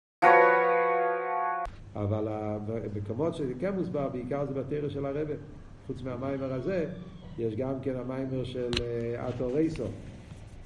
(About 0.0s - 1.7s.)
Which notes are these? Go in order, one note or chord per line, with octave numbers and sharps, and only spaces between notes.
F3 F#4 B4 C#5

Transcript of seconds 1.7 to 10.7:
אבל המקומות שזה כן מוסבר, בעיקר זה בתרא של הרבה, חוץ מהמיימר הזה, יש גם כן המיימר של אטו רייסו,